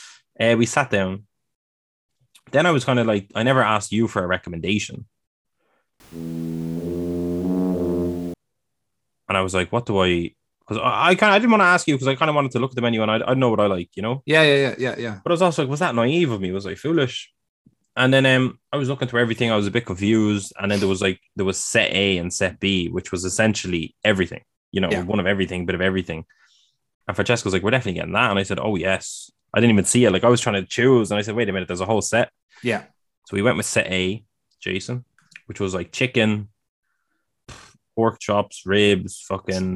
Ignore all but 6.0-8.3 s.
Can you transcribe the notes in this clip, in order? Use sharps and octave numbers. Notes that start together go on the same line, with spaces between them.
E2
F2
F#2
F2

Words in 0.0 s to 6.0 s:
Uh, we sat down. Then I was kind of like, I never asked you for a recommendation,